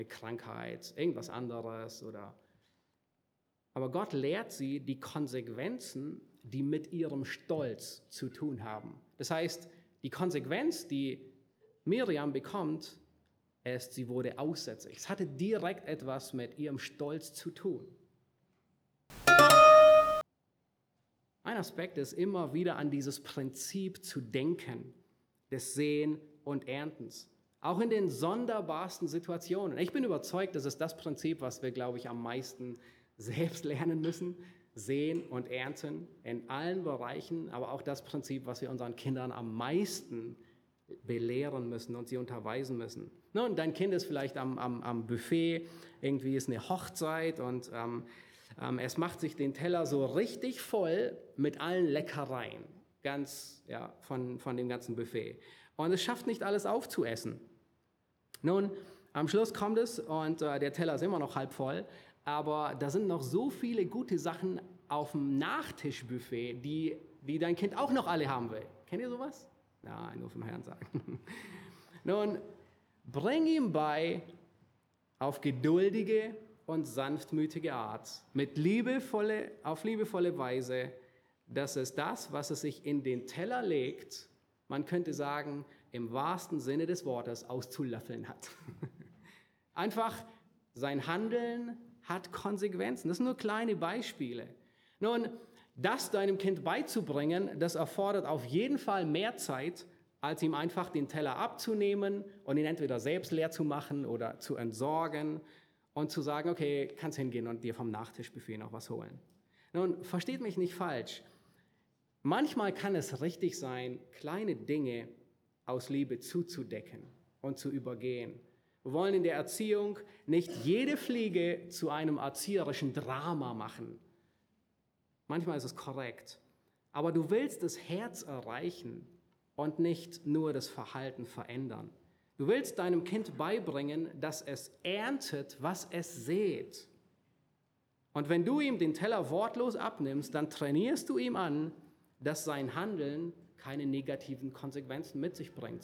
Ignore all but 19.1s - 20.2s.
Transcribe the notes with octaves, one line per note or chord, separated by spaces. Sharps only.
F4
D4
D#5